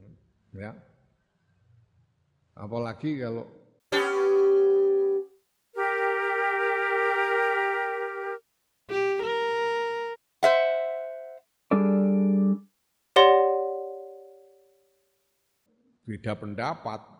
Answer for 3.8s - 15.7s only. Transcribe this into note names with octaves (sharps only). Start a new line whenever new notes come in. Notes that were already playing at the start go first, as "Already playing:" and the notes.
B3 C#4 G4
G4 A#4
G4
A#4
C5 E5 F#5
G3 D4 G#4 A4 D5
G4 C#5 D5 F#5 C6 A#6